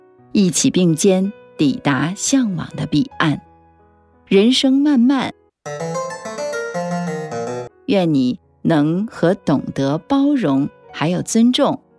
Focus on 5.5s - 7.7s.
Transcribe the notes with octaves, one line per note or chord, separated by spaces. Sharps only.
D3
E3
C5
A5
A3
D4
A#4
F3
F3
D#3
A#2
B2